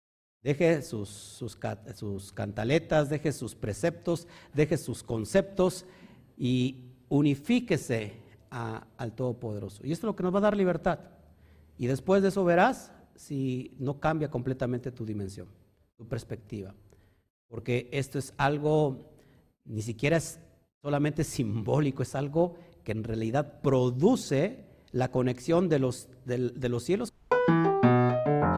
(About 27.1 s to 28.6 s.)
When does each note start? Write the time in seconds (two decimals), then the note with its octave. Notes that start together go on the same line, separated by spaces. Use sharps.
27.31 B4
27.48 E3
27.64 G4
27.83 B2
28.10 D#5
28.26 D3
28.42 F1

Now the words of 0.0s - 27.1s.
Deje sus, sus, cantaletas, deje sus preceptos, deje sus conceptos y unifíquese al Todopoderoso. Y esto es lo que nos va a dar libertad. Y después de eso verás si no cambia completamente tu dimensión, tu perspectiva. Porque esto es algo, ni siquiera es solamente simbólico, es algo que en realidad produce la conexión de los, de, los cielos